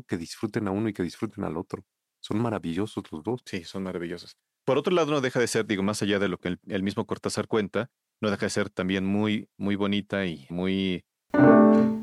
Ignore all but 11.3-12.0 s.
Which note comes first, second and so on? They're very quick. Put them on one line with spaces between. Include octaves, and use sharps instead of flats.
D4 C3 A3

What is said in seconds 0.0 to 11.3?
Que disfruten a uno y que disfruten al otro. Son maravillosos los dos. Sí, son maravillosos. Por otro lado, no deja de ser, digo, más allá de lo que el, mismo Cortázar cuenta, no deja de ser también muy, muy bonita y muy